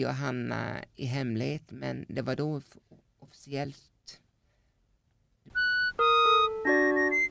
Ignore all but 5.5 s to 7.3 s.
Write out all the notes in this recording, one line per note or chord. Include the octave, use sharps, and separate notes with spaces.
F#6
A#4 D#6
A4
D4 F#4 D5 A#6
A#6
C7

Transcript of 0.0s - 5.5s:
jag Hanna i hemlighet men det var då officiellt det